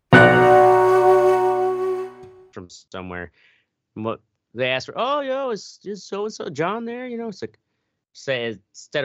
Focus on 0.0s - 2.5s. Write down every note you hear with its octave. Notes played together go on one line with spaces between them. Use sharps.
B1 F#4 D5 F#5 A#5 F#6